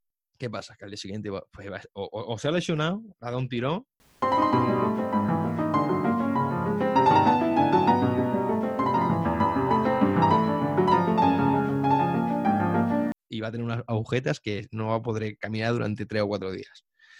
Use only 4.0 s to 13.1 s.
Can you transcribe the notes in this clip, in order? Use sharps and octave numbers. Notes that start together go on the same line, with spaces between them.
C4 C6
B5
D#4 C6
B2 B5
G3
A3
C4
G#2 B5
E3
A#3
D#4
D3 C6
F#3
A#3
C#4
C#3 B5
F3
G#3
C4
C3 A#5
A5
D#3 A#5
B3 A5
E4
D3 G#5
F#3 A5
B3 A#5
B2
B2
G3
A3
C4
C3 C6
B5
F3 A#5
B5
E3
E2
E2 B5
C3
A3 B5
C4
G2
E3
A#5
A3 B5
D4
D3
F#3
B5
F3 A#5
A3
A5
F#2 G#5
C#3
G#3
C#3
C#3 G#5
A5
F3 G#5
A#3
D4
G#2 G5
F3
A#3
D4